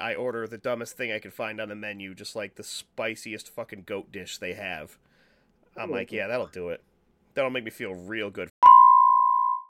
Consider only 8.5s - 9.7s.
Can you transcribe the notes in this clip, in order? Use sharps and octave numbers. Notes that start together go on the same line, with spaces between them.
B5 C6